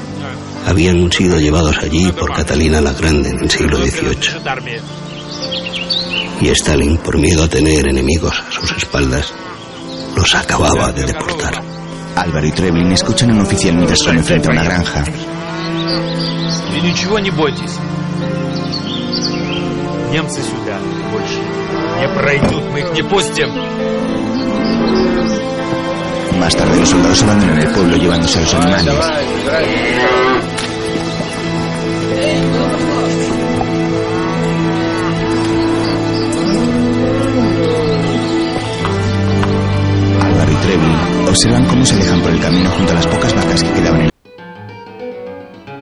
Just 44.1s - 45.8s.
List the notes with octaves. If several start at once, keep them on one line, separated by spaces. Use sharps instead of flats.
B4
F3
G#2
A#4
A2
B3
F#3
F#2
F4
E4
C#3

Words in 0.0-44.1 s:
habían sido llevados allí por Catalina la Grande en el siglo XVIII. Y Stalin, por miedo a tener enemigos a sus espaldas, los acababa de deportar. Álvaro y Treblin escuchan a un oficial mientras come frente a una granja. Más tarde los soldados abandonan el pueblo llevándose a los animales. Observan cómo se alejan por el camino junto a las pocas vacas que quedaban en